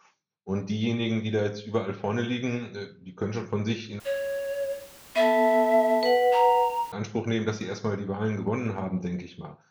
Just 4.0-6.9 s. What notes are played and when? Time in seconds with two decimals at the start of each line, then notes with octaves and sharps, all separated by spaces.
4.05 C#5
5.16 B3 A4 E5 A5
6.03 B4 F#5
6.33 A#5